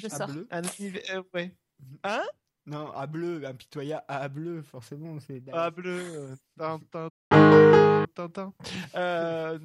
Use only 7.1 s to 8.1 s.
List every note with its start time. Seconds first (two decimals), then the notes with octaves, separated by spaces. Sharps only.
7.31 G#2 D#3 G#3 G#4
7.52 A#4
7.73 G#4